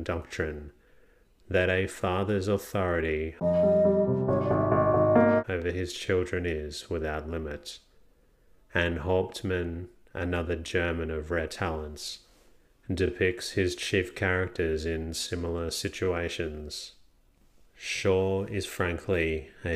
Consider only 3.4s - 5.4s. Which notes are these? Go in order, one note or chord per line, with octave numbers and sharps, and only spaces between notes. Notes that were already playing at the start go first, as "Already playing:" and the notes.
F2 D#5
G3
G3
C3
G#1 C#5
D5
G#1
E5
G#1 D#5
G#1
A#3